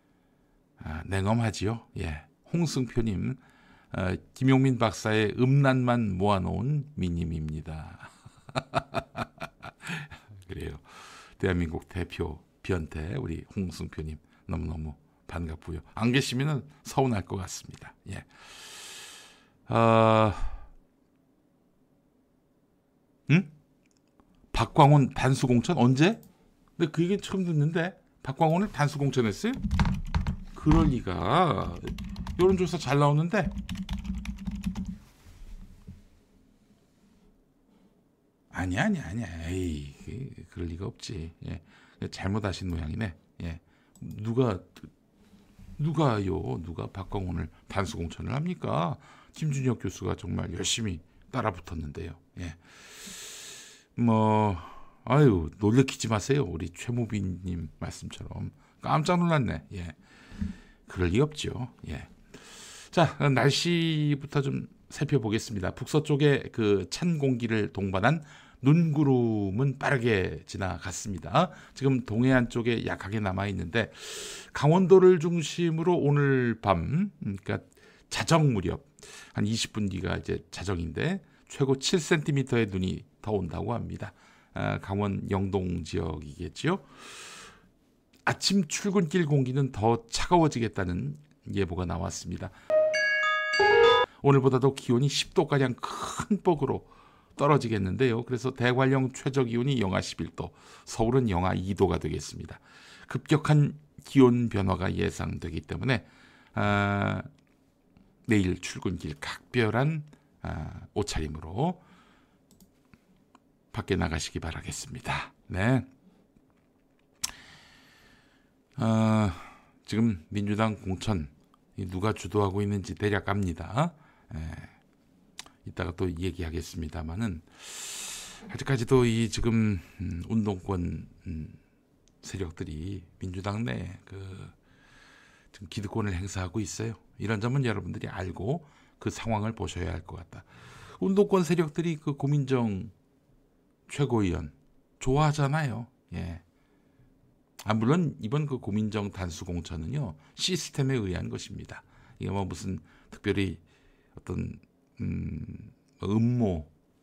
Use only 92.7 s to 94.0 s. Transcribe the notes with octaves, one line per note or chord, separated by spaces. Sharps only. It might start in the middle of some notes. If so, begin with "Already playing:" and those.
Already playing: D#5
G#6 C#7 F7
D#6
G#6 C#7 F7
G#4
A#4
B4 D#6